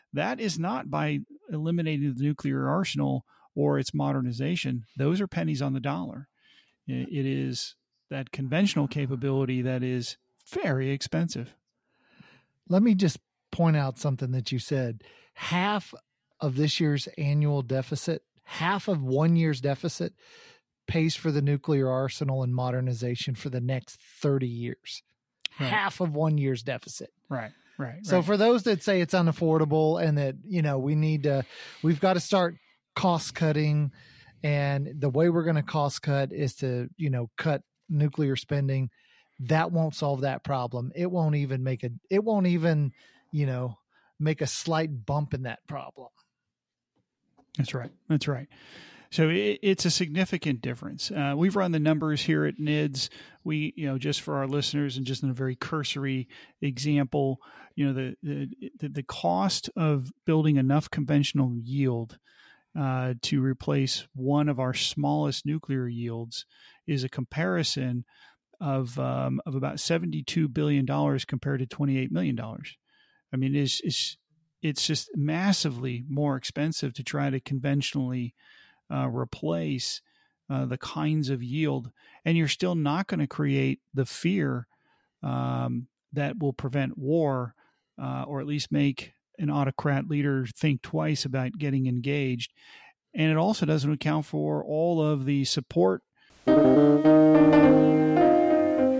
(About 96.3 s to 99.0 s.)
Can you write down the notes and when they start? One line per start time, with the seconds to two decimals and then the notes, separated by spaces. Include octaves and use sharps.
96.47 C3 D#4
96.56 D3
96.64 C3
96.76 D3
97.04 D#3 D#4
97.34 D4
97.53 D4
97.63 C4
98.16 F4
98.21 D#4
98.50 D#4
98.78 C4